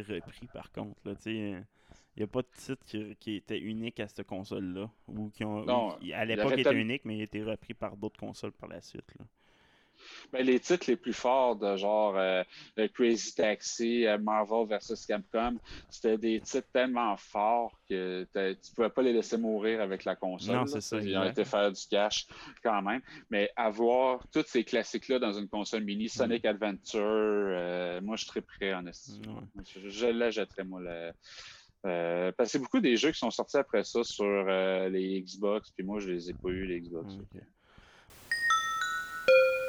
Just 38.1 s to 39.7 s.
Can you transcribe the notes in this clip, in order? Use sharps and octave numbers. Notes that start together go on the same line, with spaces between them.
A#6
E6
F#6
C5